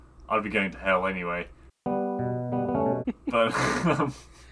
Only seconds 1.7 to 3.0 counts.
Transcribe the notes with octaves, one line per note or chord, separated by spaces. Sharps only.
G3 B3
B2
G3 B3
B3
A3 C#4
B2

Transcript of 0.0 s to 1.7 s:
I'd be going to hell anyway.